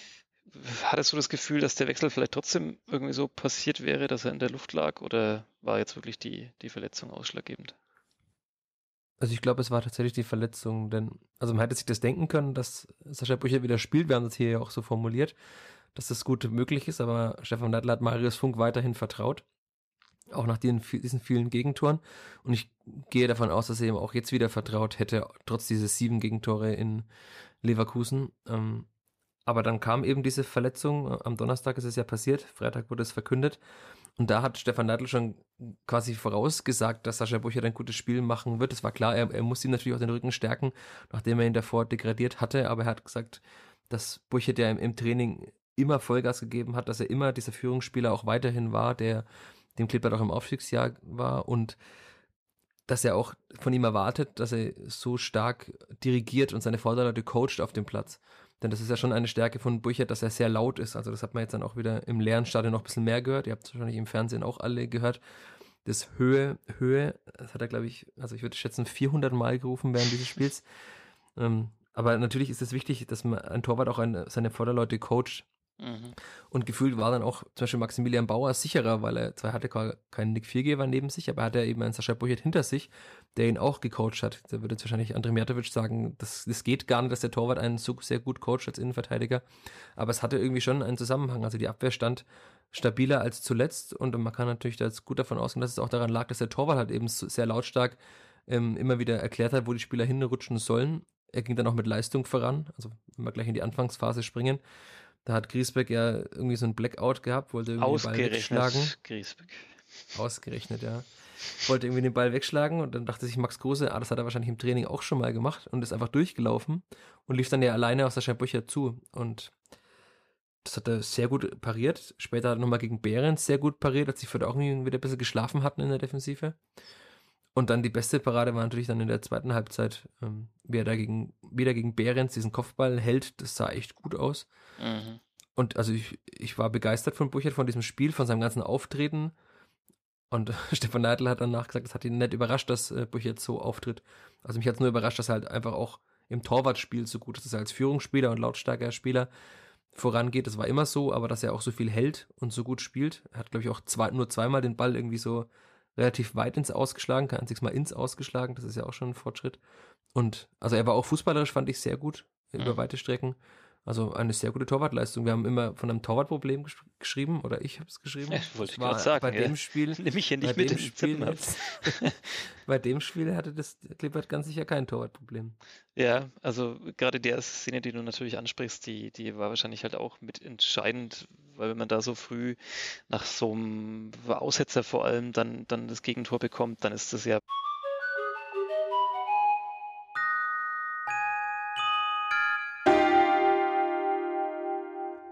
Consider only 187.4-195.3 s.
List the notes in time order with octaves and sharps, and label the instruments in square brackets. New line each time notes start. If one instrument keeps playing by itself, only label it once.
[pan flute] C#6
D6
C#5
F#6
G#4
A5
G4
D#5
B5
F#5
G#5
[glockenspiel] D#6 F#6 A#6
G#5 G#6 D#7
D#6 D#7 F#7
F6 G#6 A6 D7
[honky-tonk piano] D#4 F4 G4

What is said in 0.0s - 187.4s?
Hattest du das Gefühl, dass der Wechsel vielleicht trotzdem irgendwie so passiert wäre, dass er in der Luft lag oder war jetzt wirklich die, die Verletzung ausschlaggebend? Also ich glaube, es war tatsächlich die Verletzung, denn also man hätte sich das denken können, dass Sascha Brücher wieder spielt, wir haben das hier ja auch so formuliert. dass das gut möglich ist, aber Stefan Neidl hat Marius Funk weiterhin vertraut. Auch nach den, diesen vielen Gegentoren. Und ich gehe davon aus, dass er ihm auch jetzt wieder vertraut hätte, trotz dieser sieben Gegentore in Leverkusen. Ähm, aber dann kam eben diese Verletzung. Am Donnerstag ist es ja passiert. Freitag wurde es verkündet. Und da hat Stefan Neidl schon quasi vorausgesagt, dass Sascha Burchert ein gutes Spiel machen wird. Es war klar, er, er muss ihm natürlich auch den Rücken stärken, nachdem er ihn davor degradiert hatte. Aber er hat gesagt, dass Burchert ja im, im Training immer Vollgas gegeben hat, dass er immer dieser Führungsspieler auch weiterhin war, der dem Klippert auch im Aufstiegsjahr war und dass er auch von ihm erwartet, dass er so stark dirigiert und seine Vorderleute coacht auf dem Platz. Denn das ist ja schon eine Stärke von Burchert, dass er sehr laut ist. Also das hat man jetzt dann auch wieder im leeren Stadion noch ein bisschen mehr gehört. Ihr habt es wahrscheinlich im Fernsehen auch alle gehört. Das Höhe, Höhe, das hat er, glaube ich, also ich würde schätzen 400 Mal gerufen während dieses Spiels. Ähm, aber natürlich ist es wichtig, dass man ein Torwart auch eine, seine Vorderleute coacht. Mhm. Und gefühlt war dann auch zum Beispiel Maximilian Bauer sicherer, weil er zwar hatte keinen Nick Viergeber neben sich, aber er hatte eben einen Sascha Burchert hinter sich, der ihn auch gecoacht hat. Da würde jetzt wahrscheinlich André Mertovic sagen, das, das geht gar nicht, dass der Torwart einen so sehr gut coacht als Innenverteidiger. Aber es hatte irgendwie schon einen Zusammenhang. Also die Abwehr stand stabiler als zuletzt und man kann natürlich da jetzt gut davon ausgehen, dass es auch daran lag, dass der Torwart halt eben sehr lautstark ähm, immer wieder erklärt hat, wo die Spieler hinrutschen sollen. Er ging dann auch mit Leistung voran, also wenn wir gleich in die Anfangsphase springen. Da hat Griesbeck ja irgendwie so ein Blackout gehabt, wollte irgendwie den Ball wegschlagen. Griesbeck. Ausgerechnet, ja. Wollte irgendwie den Ball wegschlagen und dann dachte sich Max Kruse, ah, das hat er wahrscheinlich im Training auch schon mal gemacht und ist einfach durchgelaufen und lief dann ja alleine aus der Scheibücher zu und das hat er sehr gut pariert. Später hat er nochmal gegen Behrens sehr gut pariert, als sie vorher auch irgendwie wieder ein bisschen geschlafen hatten in der Defensive. Und dann die beste Parade war natürlich dann in der zweiten Halbzeit, ähm, wie er dagegen, wieder gegen Behrens diesen Kopfball hält. Das sah echt gut aus. Mhm. Und also ich, ich war begeistert von Buchert, von diesem Spiel, von seinem ganzen Auftreten. Und Stefan Neidl hat danach gesagt, es hat ihn nicht überrascht, dass äh, Buchert so auftritt. Also mich hat es nur überrascht, dass er halt einfach auch im Torwartspiel so gut ist, dass er als Führungsspieler und lautstarker Spieler vorangeht. Das war immer so, aber dass er auch so viel hält und so gut spielt. Er hat, glaube ich, auch zwei, nur zweimal den Ball irgendwie so relativ weit ins Ausgeschlagen, kein einziges Mal ins Ausgeschlagen, das ist ja auch schon ein Fortschritt. Und also er war auch fußballerisch, fand ich sehr gut über mhm. weite Strecken. Also eine sehr gute Torwartleistung. Wir haben immer von einem Torwartproblem gesch geschrieben oder ich habe es geschrieben. Ja, wollte ich gerade sagen. Bei ja. dem Spiel, nehme ich hier nicht mit dem Spiel jetzt, bei dem Spiel hatte das Klippert ganz sicher kein Torwartproblem. Ja, also gerade der Szene, die du natürlich ansprichst, die die war wahrscheinlich halt auch mit entscheidend, weil wenn man da so früh nach so einem Aussetzer vor allem dann dann das Gegentor bekommt, dann ist das ja